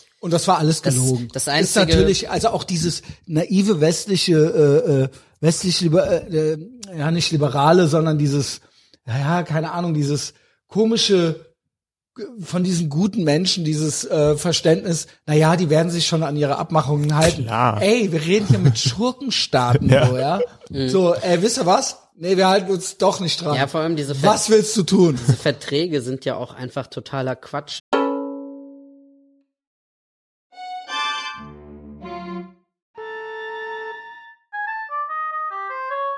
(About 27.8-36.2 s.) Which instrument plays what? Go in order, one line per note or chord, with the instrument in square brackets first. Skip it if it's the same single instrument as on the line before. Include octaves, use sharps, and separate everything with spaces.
[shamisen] C#4 A4 B4
[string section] F#5
A5 C6 D6 F#6 G6 A6
D2
F#3 F4
[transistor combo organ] A4 [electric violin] A#5 A6
[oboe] G#5
A5
D5
D#5
D#5
G4
C5
C#5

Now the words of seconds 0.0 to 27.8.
Und das war alles Das- gelogen. das ist einzige- natürlich, also auch dieses naive westliche, äh, äh, westlich liber, äh, äh, ja nicht liberale, sondern dieses, ja, keine Ahnung, dieses komische äh, von diesen guten Menschen, dieses äh, Verständnis, na ja, die werden sich schon an ihre Abmachungen halten. Klar. Ey, wir reden hier mit Schurkenstaaten, Ja. so, ja. So, ey, wisst ihr was? Nee, wir halten uns doch nicht dran. Ja, vor allem diese Ver- Was willst du tun? diese Verträge sind ja auch einfach totaler Quatsch.